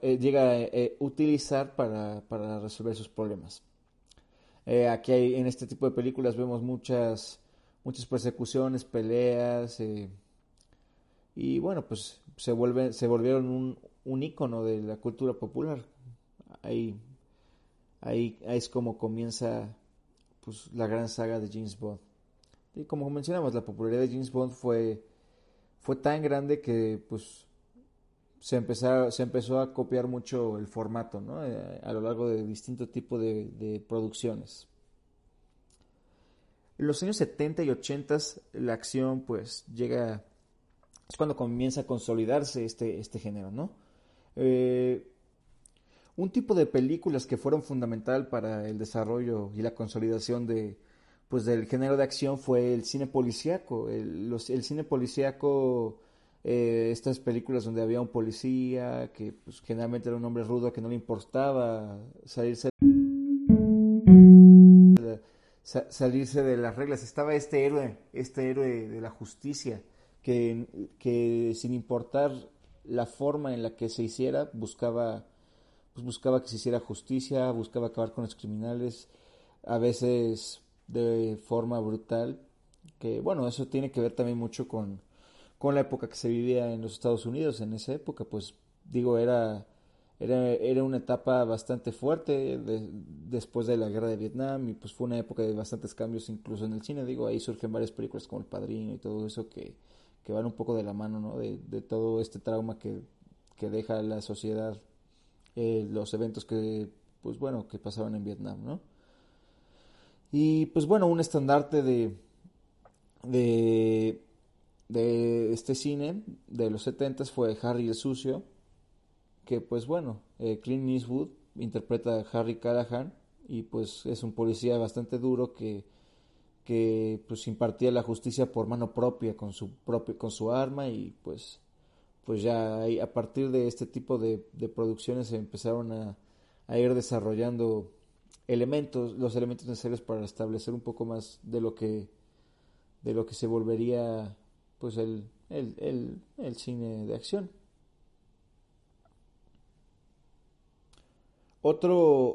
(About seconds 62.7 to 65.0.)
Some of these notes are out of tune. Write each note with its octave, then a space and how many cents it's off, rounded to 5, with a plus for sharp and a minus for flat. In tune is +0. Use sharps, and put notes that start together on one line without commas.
C#4 +0
A3 -25
F#3 -10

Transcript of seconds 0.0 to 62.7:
eh, llega a eh, utilizar para, para, resolver sus problemas. Eh, aquí hay, en este tipo de películas vemos muchas, muchas persecuciones, peleas, y bueno, pues se, vuelve, se volvieron un, un icono de la cultura popular. Ahí, ahí, es como comienza pues, la gran saga de James Bond. Y como mencionamos, la popularidad de James Bond fue, fue tan grande que pues se, se empezó a copiar mucho el formato ¿no? Eh, a lo largo de distintos tipos de, producciones. En los años 70 y 80 la acción pues llega, es cuando comienza a consolidarse este, este género, ¿no? Eh, un tipo de películas que fueron fundamental para el desarrollo y la consolidación de, pues, del género de acción fue el cine policíaco. El, cine policíaco eh, estas películas donde había un policía que pues, generalmente era un hombre rudo que no le importaba salirse